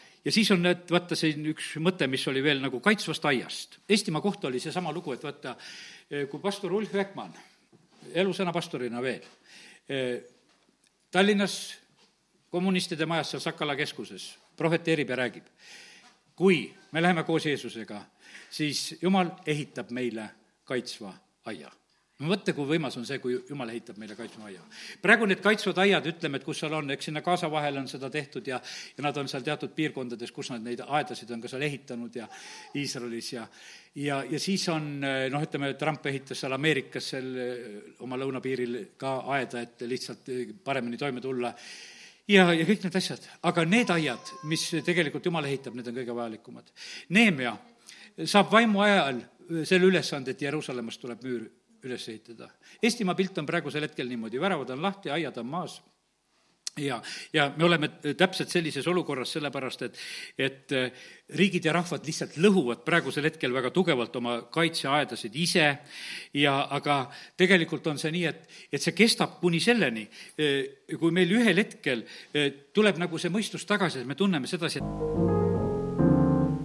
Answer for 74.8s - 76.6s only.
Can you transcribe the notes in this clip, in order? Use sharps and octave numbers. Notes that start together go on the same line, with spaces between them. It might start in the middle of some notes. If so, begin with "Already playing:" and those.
Already playing: G#1
A#4
G2 F3 A#3
G#4
A#4
F1 G#4
D#2 D3 F3 C4